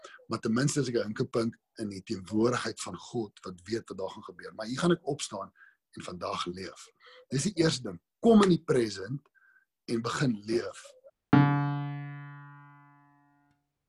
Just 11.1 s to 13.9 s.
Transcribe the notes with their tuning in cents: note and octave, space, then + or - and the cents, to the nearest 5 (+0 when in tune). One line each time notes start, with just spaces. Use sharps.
D3 -45